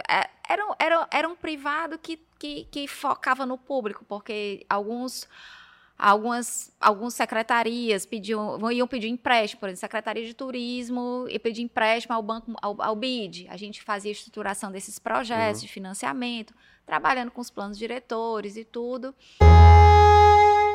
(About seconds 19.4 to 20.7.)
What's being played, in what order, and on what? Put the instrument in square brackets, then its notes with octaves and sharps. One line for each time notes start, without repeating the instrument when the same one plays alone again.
[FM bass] E2 [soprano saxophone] G#4